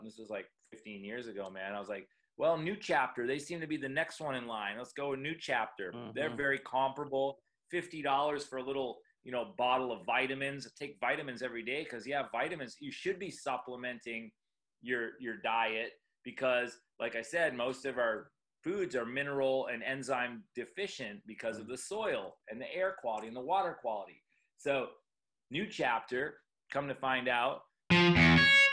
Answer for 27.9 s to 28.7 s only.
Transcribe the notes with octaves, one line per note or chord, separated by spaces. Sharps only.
F3
E2
C#5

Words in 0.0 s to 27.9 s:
And this was like 15 years ago, man. I was like, well, New Chapter. They seem to be the next one in line. Let's go with New Chapter. Mm-hmm. They're very comparable. Fifty dollars for a little you know, bottle of vitamins. Take vitamins every day because yeah, vitamins. You should be supplementing your your diet because, like I said, most of our foods are mineral and enzyme deficient because of the soil and the air quality and the water quality. So, new chapter. Come to find out,